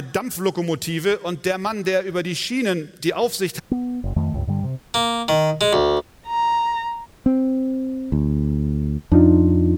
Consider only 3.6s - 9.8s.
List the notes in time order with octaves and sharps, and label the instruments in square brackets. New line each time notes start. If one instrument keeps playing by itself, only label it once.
[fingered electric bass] B3
F#1
F2 D#3 A3
C#2 G2
G2 D3 G3
C3
[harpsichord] A#3
D#3
G#3
D2
[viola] A#5
[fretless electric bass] C4
D2
[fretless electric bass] F2 [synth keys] D4 D#4 F4